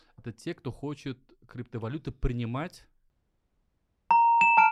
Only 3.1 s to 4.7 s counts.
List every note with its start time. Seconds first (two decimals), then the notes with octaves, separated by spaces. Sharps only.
4.11 A#5
4.41 E7
4.57 A5 F6 D7 E7